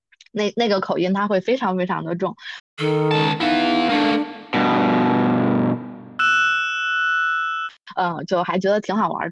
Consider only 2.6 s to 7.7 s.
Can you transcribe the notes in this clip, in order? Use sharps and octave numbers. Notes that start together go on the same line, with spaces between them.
D#3 A4
C#2 A5
B3 D#4 E4 F5
A3 A#3 D4
G2 B2
E6 F#6 E7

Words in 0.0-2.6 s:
那那个口音他会非常非常的重，